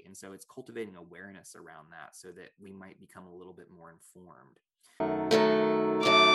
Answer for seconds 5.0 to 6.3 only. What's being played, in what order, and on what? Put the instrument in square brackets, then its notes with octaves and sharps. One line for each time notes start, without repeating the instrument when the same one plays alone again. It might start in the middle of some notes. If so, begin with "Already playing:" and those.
Already playing: [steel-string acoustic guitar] F#2 D#3 F#3 A3
F#2 D#3 F#3 A3
[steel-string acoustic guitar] F#2 D#3 F#3 A3 [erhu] D6